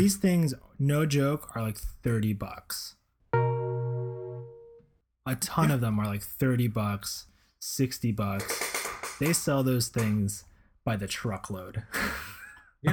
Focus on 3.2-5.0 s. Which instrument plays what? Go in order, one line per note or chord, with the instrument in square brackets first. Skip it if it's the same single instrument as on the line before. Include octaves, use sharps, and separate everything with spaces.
[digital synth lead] B2 [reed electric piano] A#4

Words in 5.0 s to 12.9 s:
A ton of them are like 30 bucks, 60 bucks. They sell those things by the truckload. Yeah.